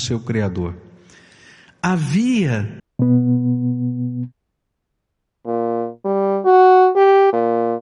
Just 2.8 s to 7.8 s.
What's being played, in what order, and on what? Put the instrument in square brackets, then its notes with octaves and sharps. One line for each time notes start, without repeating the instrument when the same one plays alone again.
[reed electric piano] B2 B3
[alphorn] A#2
G3
F#4
G4
A#2